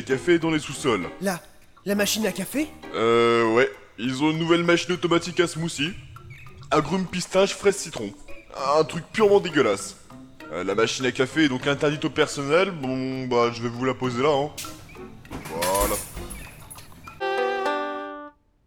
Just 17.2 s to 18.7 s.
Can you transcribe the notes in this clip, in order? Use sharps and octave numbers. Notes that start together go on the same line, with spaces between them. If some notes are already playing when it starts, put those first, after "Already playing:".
Already playing: F3 G4
B3
D4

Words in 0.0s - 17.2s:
à café dans les sous-sols. Là, la machine à café? Euh ouais, ils ont une nouvelle machine automatique à smoothie. Agrumes pistache, fraise citron. Un truc purement dégueulasse. Euh, la machine à café est donc interdite au personnel. Bon bah je vais vous la poser là hein. Voilà.